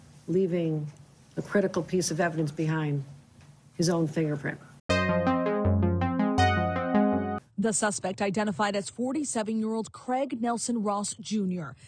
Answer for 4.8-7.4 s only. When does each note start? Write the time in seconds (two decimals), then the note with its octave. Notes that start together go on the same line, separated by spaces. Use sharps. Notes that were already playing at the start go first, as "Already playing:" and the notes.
4.89 F#2 C5 D#5
5.09 F3
5.27 C4
5.46 G#3
5.65 F#2
5.83 F3
6.01 C4
6.19 G#3
6.38 F#2 D#5 F#5
6.57 F3
6.76 C4
6.94 G#3
7.13 F#2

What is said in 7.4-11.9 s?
The suspect identified as 47 year old Craig Nelson Ross Jr.